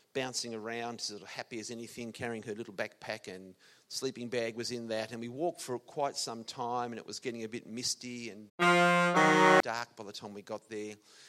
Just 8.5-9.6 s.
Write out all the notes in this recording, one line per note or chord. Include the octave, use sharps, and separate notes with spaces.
F3
D#3 F#3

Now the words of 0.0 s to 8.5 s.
bouncing around, sort of happy as anything, carrying her little backpack and sleeping bag was in that. And we walked for quite some time, and it was getting a bit misty and